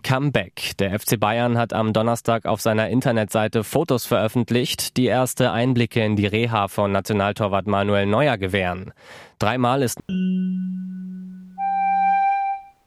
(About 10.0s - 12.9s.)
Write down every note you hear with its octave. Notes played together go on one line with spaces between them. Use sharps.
F#3
G5